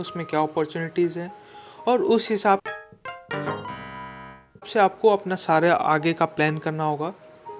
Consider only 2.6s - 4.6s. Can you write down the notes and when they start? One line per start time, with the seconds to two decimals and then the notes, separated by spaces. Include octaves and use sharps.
2.66 A4 D#5 G#5
3.05 C5 F5
3.31 G1 D3 G3 A#4
3.47 E2 G#2 D#3 A#5 C6 F6
3.65 C2 B5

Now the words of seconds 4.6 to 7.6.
से आपको अपना सारे आगे का प्लान करना होगा।